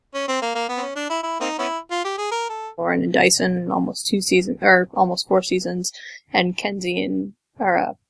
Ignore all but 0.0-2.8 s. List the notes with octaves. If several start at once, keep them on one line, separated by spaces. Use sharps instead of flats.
C#4
C4
A#3
A#3
B3
C4
C#4
D4
E4
E4
A#3 C4 D#4
B3 C#4 E4
F4
G4
G#4
A#4
A4